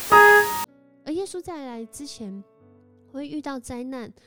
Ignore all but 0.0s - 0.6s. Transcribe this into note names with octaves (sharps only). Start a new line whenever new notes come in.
G#4 A#5 D#6